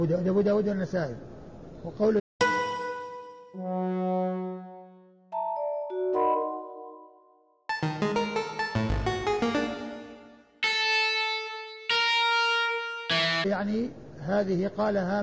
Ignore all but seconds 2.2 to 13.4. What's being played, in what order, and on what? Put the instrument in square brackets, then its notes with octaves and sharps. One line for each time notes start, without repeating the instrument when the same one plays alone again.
[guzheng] B4
[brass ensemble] F#3
[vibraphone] E5 A5 A#5
D5
F#4 D5
D#4 A#4 D#5 F#5 B5 C6
[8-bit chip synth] A5
D#3
G#3
A#4
A4
A5
A2
G#1
F#4
G#4
A#3
D4
[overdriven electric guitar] A4
A#4
E3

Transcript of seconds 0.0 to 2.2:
داود, أبو داود والنسائي وقوله